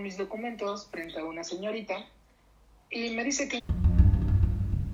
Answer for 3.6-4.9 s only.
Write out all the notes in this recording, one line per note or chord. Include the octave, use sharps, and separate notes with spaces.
F2
F2
G2
F2
G#2
G2
G2
C#3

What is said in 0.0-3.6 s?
mis documentos frente a una señorita y me dice que